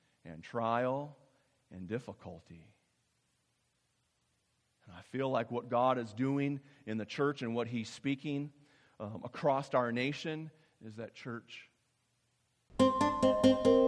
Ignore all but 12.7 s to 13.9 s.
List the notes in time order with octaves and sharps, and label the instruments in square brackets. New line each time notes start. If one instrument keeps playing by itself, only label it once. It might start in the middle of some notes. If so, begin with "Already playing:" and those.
[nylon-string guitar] C4 [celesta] C6
[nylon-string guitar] D4
[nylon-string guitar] C4 [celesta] D#5
[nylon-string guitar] C4
[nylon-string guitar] C4 [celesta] A#4